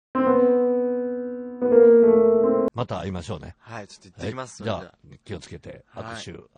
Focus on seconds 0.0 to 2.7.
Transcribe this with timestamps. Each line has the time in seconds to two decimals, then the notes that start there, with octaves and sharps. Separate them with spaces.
0.15 C4
0.26 B3
1.62 B3
1.72 A#3
2.03 A3
2.07 A#3
2.44 C4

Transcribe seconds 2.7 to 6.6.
また会いましょうね。ー はい、ちょっと行ってきます。はい、じゃあ、気をつけて、はい握手。